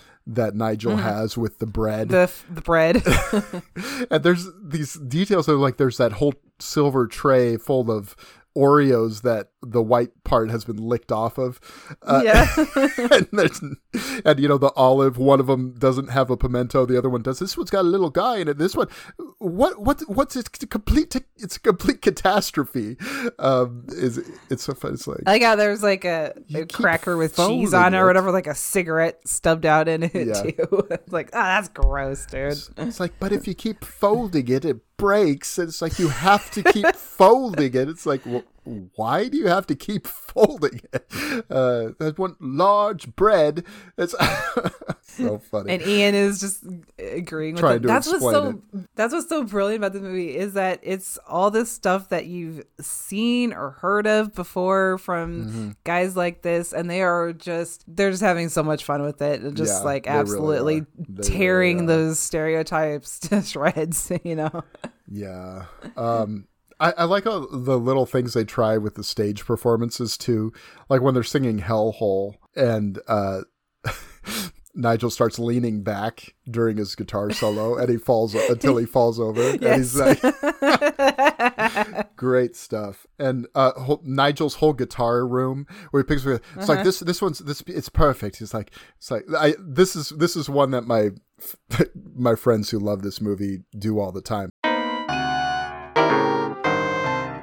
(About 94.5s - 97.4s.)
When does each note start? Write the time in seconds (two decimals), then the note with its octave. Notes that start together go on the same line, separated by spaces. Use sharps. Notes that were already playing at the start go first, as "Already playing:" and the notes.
94.64 A#3 B3 D#4 C5 B5
95.09 D2 C3 F#5 D#7
95.96 D#3 C4 E4 G4 A#4 D5 F6
96.10 A2 C#3
96.64 A1 G2 D#3 C5 F#5
97.04 C2 A5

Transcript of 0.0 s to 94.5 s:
that Nigel mm-hmm. has with the bread, the the bread. and there's these details of like there's that whole silver tray full of Oreos that the white part has been licked off of. Uh, yeah, and there's and you know the olive one of them doesn't have a pimento the other one does this one's got a little guy in it this one what what what's it's a complete it's a complete catastrophe um is it's so fun it's like I like how there's like a, a cracker with cheese on it or whatever, like a cigarette stubbed out in it Yeah. too. it's like, oh, that's gross, dude. it's like but if you keep folding it it breaks and it's like you have to keep folding it it's like well, why do you have to keep folding it uh that one large bread it's so funny and Ian is just agreeing with Trying That's what's so that's what's so brilliant about the movie is that it's all this stuff that you've seen or heard of before from Mm-hmm. guys like this, and they are just they're just having so much fun with it, and just Yeah, like they really absolutely tearing really those stereotypes to shreds. You know, Yeah. Um, I, I like all the little things they try with the stage performances too. Like when they're singing Hellhole and uh, Nigel starts leaning back during his guitar solo and he falls until he falls over. And he's like, great stuff. And uh, whole, Nigel's whole guitar room where he picks it's Uh-huh. like this. This one's this. It's perfect. He's like, it's like I. This is this is one that my my friends who love this movie do all the time.